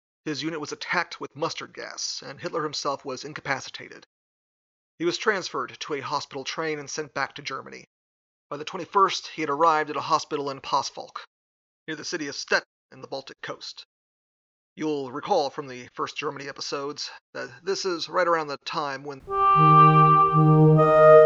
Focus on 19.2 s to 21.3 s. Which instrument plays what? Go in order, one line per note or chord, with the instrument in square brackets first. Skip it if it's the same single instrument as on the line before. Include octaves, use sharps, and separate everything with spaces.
[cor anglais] G4
[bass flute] D#3
D#3
[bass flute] A#4 [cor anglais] D#5